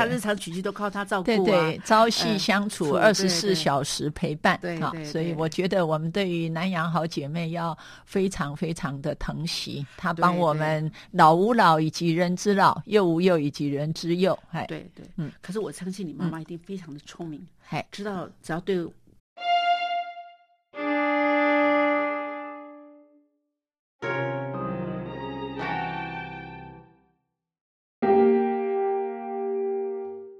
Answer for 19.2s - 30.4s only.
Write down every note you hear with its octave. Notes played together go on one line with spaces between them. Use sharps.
F5
D4 G#4
C3 C#4 F4 A#4 C#5 G#6
C2 D#3 F3 F#3 C5 D#6
C#4 G#4 A#5
E3 F#4 G5 A5 A#5 A6
A#3 G4